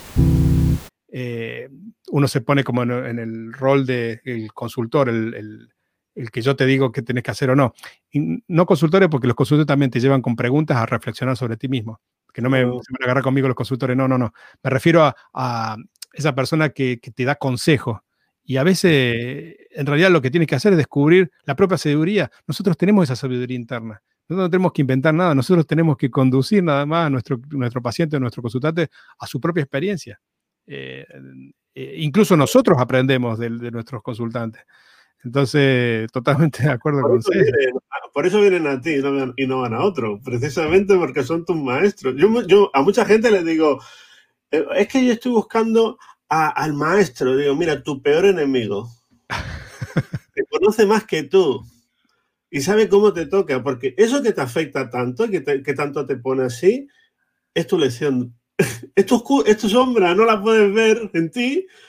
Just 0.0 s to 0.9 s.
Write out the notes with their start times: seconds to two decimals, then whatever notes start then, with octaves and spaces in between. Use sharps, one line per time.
0.16 G1 D2 C3 E3